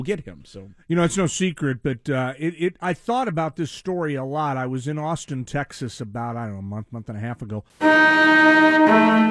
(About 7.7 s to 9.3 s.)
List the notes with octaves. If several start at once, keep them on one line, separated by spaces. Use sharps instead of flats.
D#4
A3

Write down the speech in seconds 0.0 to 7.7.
get him. So You know, it's no secret, but uh, it, it. I thought about this story a lot. I was in Austin, Texas, about I don't know a month, month and a half ago.